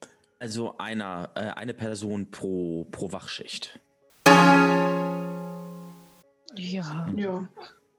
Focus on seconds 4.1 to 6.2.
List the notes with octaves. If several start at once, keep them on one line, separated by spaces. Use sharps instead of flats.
F3 C#4 G#4 C#5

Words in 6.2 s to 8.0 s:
ja. Ja.